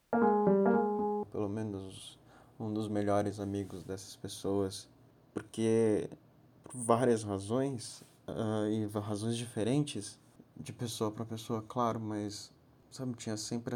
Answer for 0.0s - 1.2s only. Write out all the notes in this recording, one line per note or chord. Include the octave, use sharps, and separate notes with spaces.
A#3
G#3
G3
A#3
G#3
G#3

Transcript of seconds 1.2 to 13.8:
pelo menos um dos melhores amigos dessas pessoas, porque por várias razões uh, e razões diferentes de pessoa para pessoa, claro, mas sabe tinha sempre